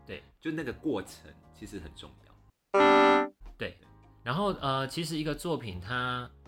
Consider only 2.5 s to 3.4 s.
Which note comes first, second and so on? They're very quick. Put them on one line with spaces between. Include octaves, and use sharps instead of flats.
G3 C4 D4 B3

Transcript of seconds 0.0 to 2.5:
对，就那个过程其实很重要。